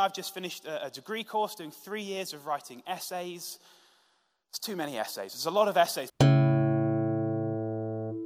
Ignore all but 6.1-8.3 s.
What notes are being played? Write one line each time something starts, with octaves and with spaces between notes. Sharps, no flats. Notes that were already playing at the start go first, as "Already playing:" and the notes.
A2 C#3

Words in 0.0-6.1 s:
I've just finished a, a degree course doing three years of writing essays. It's too many essays. There's a lot of essays.